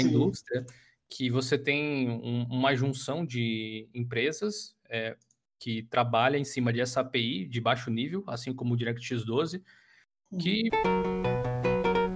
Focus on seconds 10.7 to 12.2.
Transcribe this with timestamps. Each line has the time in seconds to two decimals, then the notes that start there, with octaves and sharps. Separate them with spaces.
10.73 A4
10.84 F#3 A#4
11.05 F#3
11.24 B2 B4
11.44 B2
11.64 F#3 B4
11.84 F#3 A#4
11.95 A#4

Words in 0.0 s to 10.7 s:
Sim. indústria que você tem um, uma junção de empresas, é, que trabalha em cima dessa API de baixo nível, assim como o DirectX 12, que